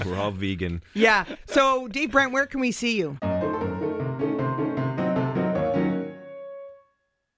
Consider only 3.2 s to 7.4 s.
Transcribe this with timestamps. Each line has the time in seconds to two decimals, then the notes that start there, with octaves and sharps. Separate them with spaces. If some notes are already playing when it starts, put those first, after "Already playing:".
3.22 F#2 D#5
3.41 D#3 A3 C5
3.53 A4
3.61 F#2 A#4
3.81 D#3 A3
4.00 C3
4.19 D#3 A3 C#4
4.39 C3 C5
4.58 D#3 A3 C#4
4.77 C3
4.97 F#3 C4 D#4
5.16 C3 A4
5.35 F#3 C4 D#4 A#4
5.55 D#2 C#5
5.74 D#3 F#3 A#3 C#4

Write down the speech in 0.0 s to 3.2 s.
We're all vegan. yeah. So, Dave Brent, where can we see you?